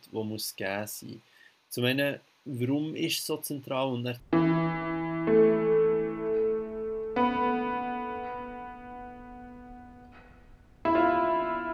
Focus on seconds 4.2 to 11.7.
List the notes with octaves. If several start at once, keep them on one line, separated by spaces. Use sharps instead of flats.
E3
A3
B3
E4
F4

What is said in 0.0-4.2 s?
die muss gegeben sein. Zum einen, warum ist es so zentral? Und dann